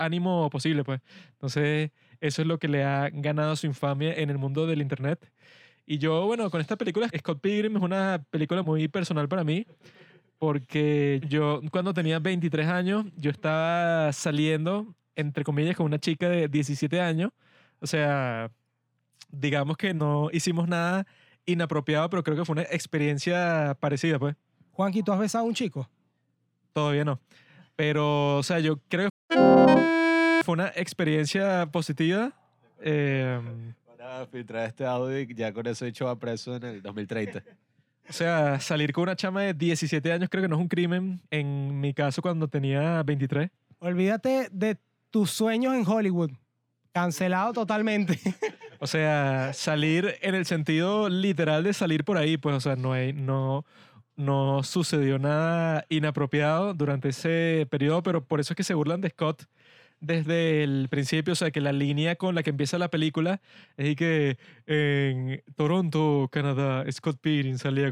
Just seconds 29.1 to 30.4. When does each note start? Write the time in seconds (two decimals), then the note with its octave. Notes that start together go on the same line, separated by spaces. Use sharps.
29.31 E4
29.35 D#2 D#3 G3 C4 F4
29.56 F4
29.67 D#4
29.76 E4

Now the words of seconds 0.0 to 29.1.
ánimo posible, pues. Entonces, eso es lo que le ha ganado su infamia en el mundo del Internet. Y yo, bueno, con esta película, Scott Pilgrim es una película muy personal para mí, porque yo cuando tenía 23 años, yo estaba saliendo, entre comillas, con una chica de 17 años. O sea, digamos que no hicimos nada inapropiado, pero creo que fue una experiencia parecida, pues. Juanqui, ¿tú has besado a un chico? Todavía no. Pero, o sea, yo creo que